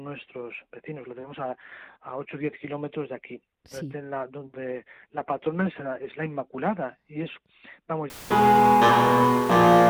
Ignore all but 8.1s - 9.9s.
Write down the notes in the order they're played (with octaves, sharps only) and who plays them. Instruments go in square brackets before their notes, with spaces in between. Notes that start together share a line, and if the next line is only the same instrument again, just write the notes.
[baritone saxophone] B2 [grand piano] G#3 G#4
[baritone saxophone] A#2
B2
[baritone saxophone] A#2 [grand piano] F3 F4